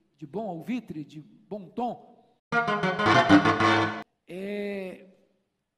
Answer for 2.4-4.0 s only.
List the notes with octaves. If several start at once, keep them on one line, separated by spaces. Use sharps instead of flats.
A#3
G#3
F#3
G#3
G#2
A#2
F#2
G#2
G#2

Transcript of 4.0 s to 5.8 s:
é,